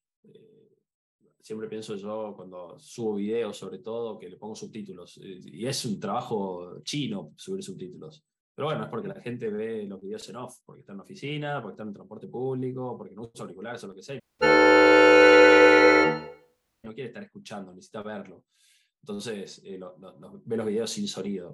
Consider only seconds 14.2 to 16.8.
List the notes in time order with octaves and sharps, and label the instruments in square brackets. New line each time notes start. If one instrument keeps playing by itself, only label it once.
[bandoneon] D#2 A4 F6 [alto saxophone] B4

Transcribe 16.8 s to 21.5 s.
no quiere estar escuchando, necesita verlo. Entonces, eh, ve los videos sin sonido.